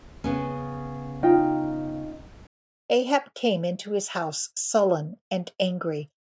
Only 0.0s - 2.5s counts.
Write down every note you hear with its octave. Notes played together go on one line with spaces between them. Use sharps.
C#3 B3 C#4
D#4 F4 G5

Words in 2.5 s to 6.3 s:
Ahab came into his house sullen and angry